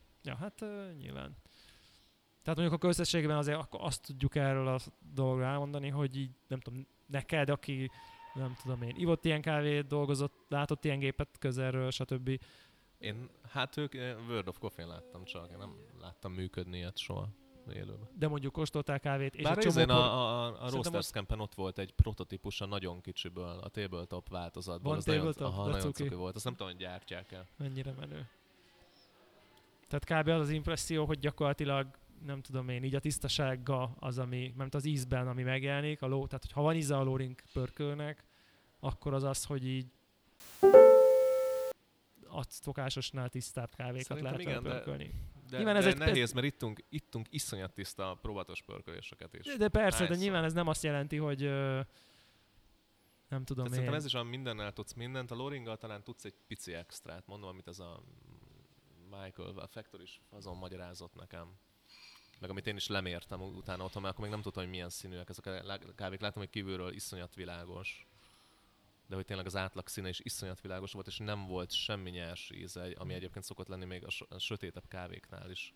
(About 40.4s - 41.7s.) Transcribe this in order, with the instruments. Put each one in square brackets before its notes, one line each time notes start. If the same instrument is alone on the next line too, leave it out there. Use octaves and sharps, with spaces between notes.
[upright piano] G4
[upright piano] A4 [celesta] C5